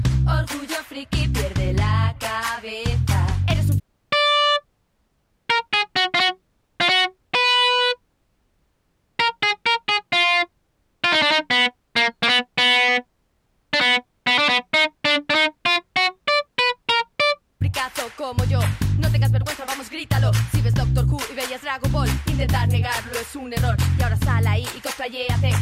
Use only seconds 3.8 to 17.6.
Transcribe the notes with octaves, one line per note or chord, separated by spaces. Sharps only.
D5
A#4
G#4
F#4
F4
F#4
F4
F#4
B4
A#4
G#4
A#4
G#4
F4
F4
D#4
D4
D#4
B3
A#3
A#3
B3
B3
D4
B3
B3
D4
B3
D#4
D4
D4
D#4
F4
F#4
D5
B4
A#4
D5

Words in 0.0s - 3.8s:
orgullo friki, pierde la cabeza